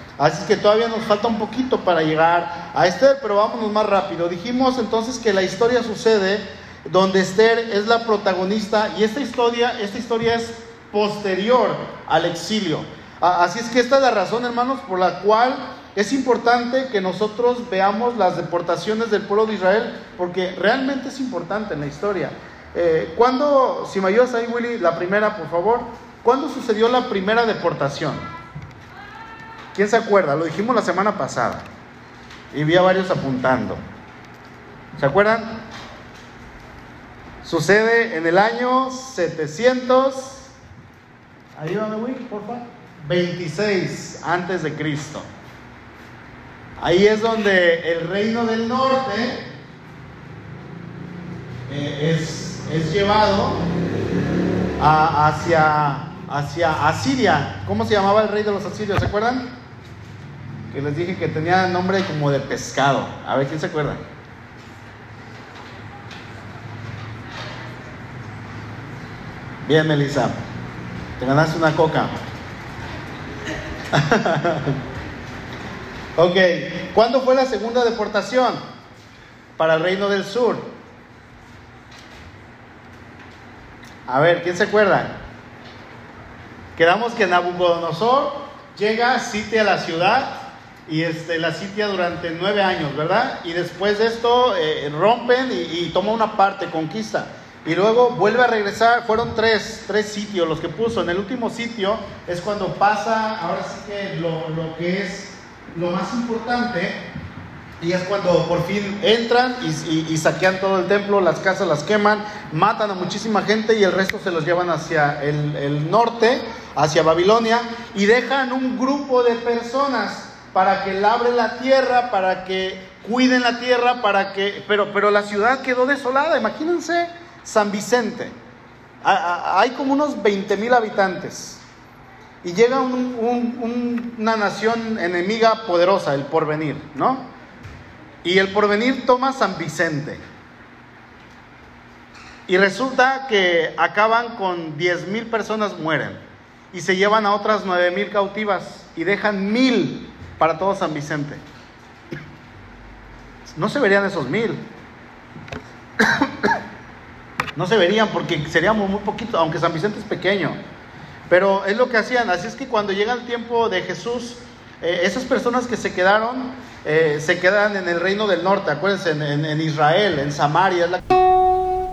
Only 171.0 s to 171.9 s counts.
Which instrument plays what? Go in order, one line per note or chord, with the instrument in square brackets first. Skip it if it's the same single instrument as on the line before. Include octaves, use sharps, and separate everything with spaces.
[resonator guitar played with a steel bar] F#4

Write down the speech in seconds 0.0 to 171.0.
Así que todavía nos falta un poquito para llegar a Esther, pero vámonos más rápido. Dijimos entonces que la historia sucede donde Esther es la protagonista y esta historia, esta historia es posterior al exilio. Así es que esta es la razón, hermanos, por la cual es importante que nosotros veamos las deportaciones del pueblo de Israel, porque realmente es importante en la historia. Eh, ¿Cuándo, si me ayudas ahí, Willy, la primera, por favor? ¿Cuándo sucedió la primera deportación? ¿Quién se acuerda? Lo dijimos la semana pasada y vi a varios apuntando. ¿Se acuerdan? Sucede en el año 700. Ayúdame, Willy, por favor. 26 antes de Cristo. Ahí es donde el reino del norte eh, es, llevado hacia, hacia Asiria. ¿Cómo se llamaba el rey de los asirios? ¿Se acuerdan? Que les dije que tenía nombre como de pescado. A ver, ¿quién se acuerda? Bien, Melissa. Te ganaste una coca. ok, ¿cuándo fue la segunda deportación para el reino del sur? A ver, ¿quién se acuerda? Quedamos que Nabucodonosor llega, sitia la ciudad y este, la sitia durante nueve años, ¿verdad? Y después de esto eh, rompen y, y toma una parte, conquista. Y luego vuelve a regresar, fueron tres, tres sitios los que puso. En el último sitio es cuando pasa, ahora sí que lo, lo que es lo más importante, y es cuando por fin entran y, saquean todo el templo, las casas las queman, matan a muchísima gente y el resto se los llevan hacia el, el, norte, hacia Babilonia, y dejan un grupo de personas para que labren la tierra, para que cuiden la tierra, para que... Pero, pero la ciudad quedó desolada, imagínense San Vicente. Hay como unos 20 mil habitantes. Y llega una nación enemiga poderosa, el porvenir, ¿no? Y el porvenir toma San Vicente. Y resulta que acaban con 10 mil personas mueren. Y se llevan a otras 9 mil cautivas. Y dejan mil para todo San Vicente. No se verían esos mil. No se verían porque seríamos muy poquito, aunque San Vicente es pequeño. Pero es lo que hacían. Así es que cuando llega el tiempo de Jesús, eh, esas personas que se quedaron, eh, se quedan en el reino del norte, acuérdense, en, Israel, en Samaria, es la